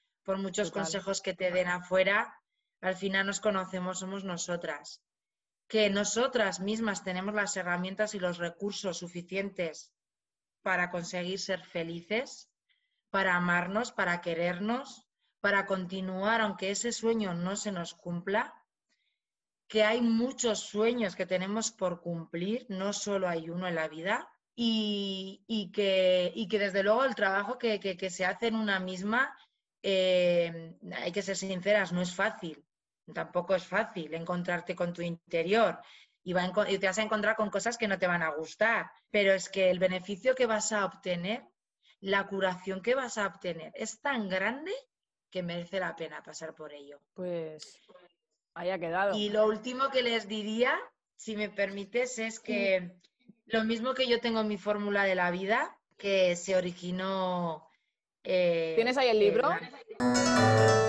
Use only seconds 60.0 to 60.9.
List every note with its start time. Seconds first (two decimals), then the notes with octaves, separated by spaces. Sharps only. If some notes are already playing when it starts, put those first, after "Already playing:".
Already playing: B2
60.15 C#4 F#5
60.26 E5
60.36 A2 D5
60.58 A3
60.68 E5